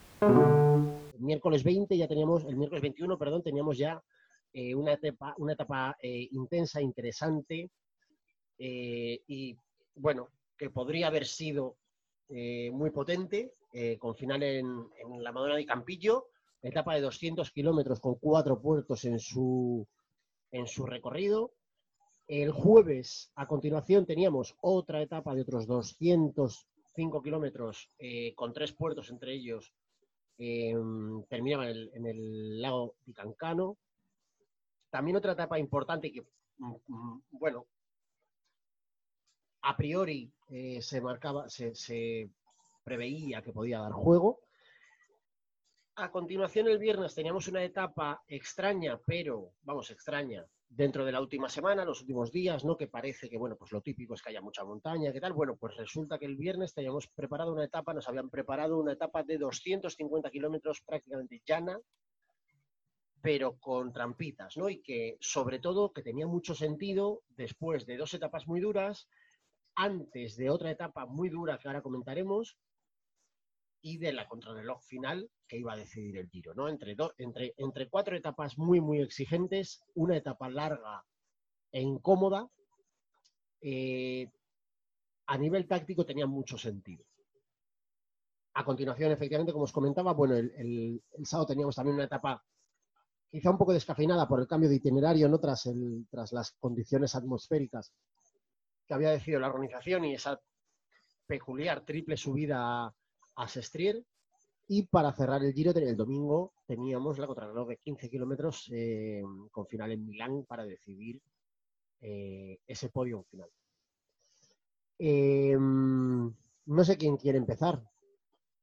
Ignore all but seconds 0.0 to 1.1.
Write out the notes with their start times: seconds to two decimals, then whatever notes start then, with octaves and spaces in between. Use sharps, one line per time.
0.22 G#3
0.29 B2
0.35 D3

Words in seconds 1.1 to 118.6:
El miércoles 20 ya teníamos, el miércoles 21, perdón, teníamos ya eh, una etapa, una etapa eh, intensa, interesante y bueno, que podría haber sido muy potente, con final en, en la Madonna de Campillo, etapa de 200 kilómetros con cuatro puertos en su, en su recorrido. El jueves, a continuación, teníamos otra etapa de otros 205 kilómetros eh, con tres puertos entre ellos. eh, terminaba en el, lago di Cancano. También otra etapa importante que, mm, mm, bueno, a priori eh, se marcaba, se, se preveía que podía dar juego. A continuación, el viernes teníamos una etapa extraña, pero, vamos, extraña, dentro de la última semana, los últimos días, ¿no? Que parece que, bueno, pues lo típico es que haya mucha montaña, ¿qué tal? Bueno, pues resulta que el viernes teníamos preparado una etapa, nos habían preparado una etapa de 250 kilómetros prácticamente llana, pero con trampitas, ¿no? Y que, sobre todo, que tenía mucho sentido después de dos etapas muy duras, antes de otra etapa muy dura que ahora comentaremos, y de la contrarreloj final que iba a decidir el Giro, ¿no? Entre, do- entre, entre cuatro etapas muy, muy exigentes, una etapa larga e incómoda, eh, a nivel táctico tenía mucho sentido. A continuación, efectivamente, como os comentaba, bueno, el, el- el sábado teníamos también una etapa quizá un poco descafeinada por el cambio de itinerario, ¿no? Tras, el, tras las condiciones atmosféricas que había decidido la organización y esa peculiar triple subida a, Sestrier. Y para cerrar el giro, el domingo, teníamos la contrarreloj de 15 kilómetros eh, con final en Milán para decidir eh, ese podio final. Eh, no sé quién quiere empezar.